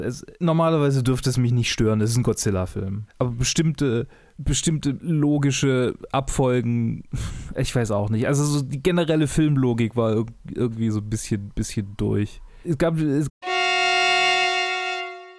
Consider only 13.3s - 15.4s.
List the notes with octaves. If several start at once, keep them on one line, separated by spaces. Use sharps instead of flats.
F#4 F5